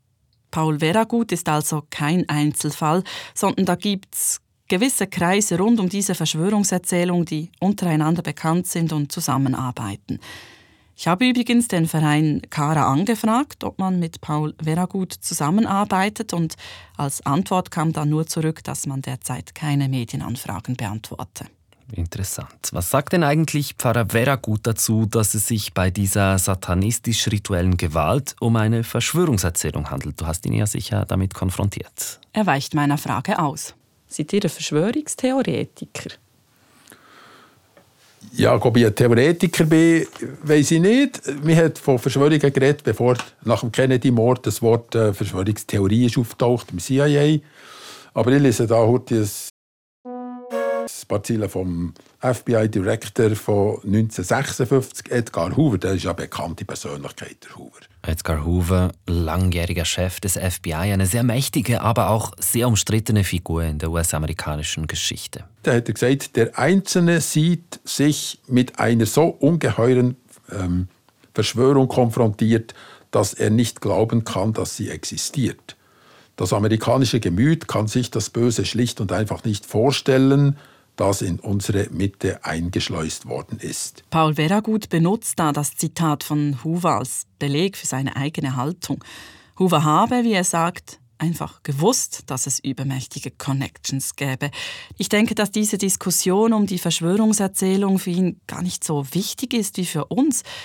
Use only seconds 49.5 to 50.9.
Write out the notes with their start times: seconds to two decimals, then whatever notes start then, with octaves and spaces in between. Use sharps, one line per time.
50.06 B3
50.52 A#3 C#5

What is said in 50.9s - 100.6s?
paar Ziele vom FBI-Director von 1956, Edgar Hoover. Der ist ja eine bekannte Persönlichkeit, der Hoover. Edgar Hoover, langjähriger Chef des FBI, eine sehr mächtige, aber auch sehr umstrittene Figur in der US-amerikanischen Geschichte. Da er gesagt, der Einzelne sieht sich mit einer so ungeheuren ähm, Verschwörung konfrontiert, dass er nicht glauben kann, dass sie existiert. Das amerikanische Gemüt kann sich das Böse schlicht und einfach nicht vorstellen, das in unsere Mitte eingeschleust worden ist. Paul Veragut benutzt da das Zitat von Hoover als Beleg für seine eigene Haltung. Hoover habe, wie er sagt, einfach gewusst, dass es übermächtige Connections gäbe. Ich denke, dass diese Diskussion um die Verschwörungserzählung für ihn gar nicht so wichtig ist wie für uns.